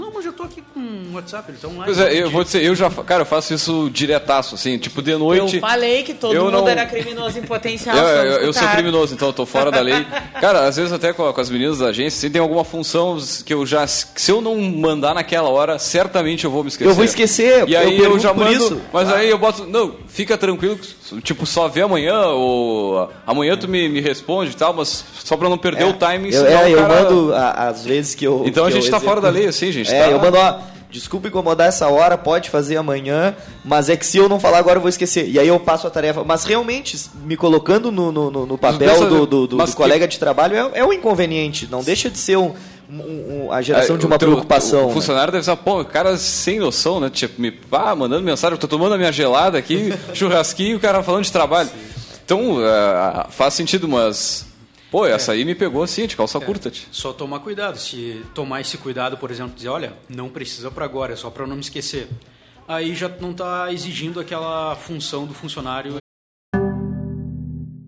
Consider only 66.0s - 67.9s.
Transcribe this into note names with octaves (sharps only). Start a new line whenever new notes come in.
D#2 B2 G3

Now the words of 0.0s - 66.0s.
Não, mas eu tô aqui com o WhatsApp, ele tá online. Pois é, eu vou dizer, eu já, cara, eu faço isso diretaço, assim, tipo, de noite... Eu falei que todo mundo não... era criminoso em potencial. eu, eu, eu sou criminoso, então eu tô fora da lei. Cara, às vezes até com, com as meninas da agência, se tem alguma função que eu já, se eu não mandar naquela hora, certamente eu vou me esquecer. Eu vou esquecer, E aí eu, eu já mando, isso. mas ah. aí eu boto, não, fica tranquilo, tipo, só vê amanhã, ou amanhã tu me, me responde e tal, mas só pra não perder é, o timing, eu, é, eu mando... A, às vezes que eu. Então que a gente está fora da lei, assim, gente. É, tá... eu mando, ó, desculpa incomodar essa hora, pode fazer amanhã, mas é que se eu não falar agora eu vou esquecer. E aí eu passo a tarefa. Mas realmente, me colocando no, no, no papel do, do, do, do colega de trabalho é, é um inconveniente, não deixa de ser um. Um, um, a geração é, de uma teu, preocupação. O, né? funcionário deve ser, pô, cara sem noção, né? Tipo, me ah, mandando mensagem, eu tô tomando a minha gelada aqui, churrasquinho, o cara falando de trabalho. Sim. Então, uh, faz sentido, mas Pô, essa é. aí me pegou assim, de calça é. curta. Tia. Só tomar cuidado. Se tomar esse cuidado, por exemplo, dizer, olha, não precisa para agora, é só para eu não me esquecer. Aí já não está exigindo aquela função do funcionário uhum.